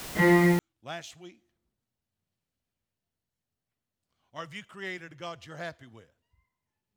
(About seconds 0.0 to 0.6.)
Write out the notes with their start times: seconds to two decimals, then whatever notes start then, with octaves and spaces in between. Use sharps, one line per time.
0.16 F3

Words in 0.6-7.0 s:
last week? Or have you created a God you're happy with?